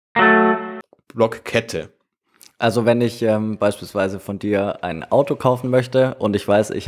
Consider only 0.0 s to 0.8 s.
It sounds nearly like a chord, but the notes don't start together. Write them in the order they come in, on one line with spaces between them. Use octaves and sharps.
A#3 F#3 A3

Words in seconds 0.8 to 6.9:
Blockkette. Also wenn ich ähm, beispielsweise von dir ein Auto kaufen möchte und ich weiß, ich